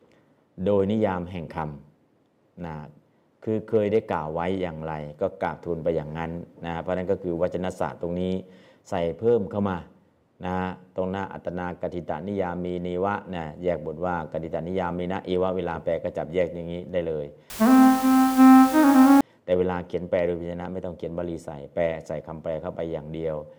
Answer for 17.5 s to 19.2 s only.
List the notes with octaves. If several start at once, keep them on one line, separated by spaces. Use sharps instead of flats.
A3
C4
C4
C4
D#4
C#4
C4
C#4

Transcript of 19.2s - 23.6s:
แต่เวลาเขียนแปลโดยพิจารณาไม่ต้องเขียนบาลีใส่แปลใส่คำแปลเข้าไปอย่างเดียว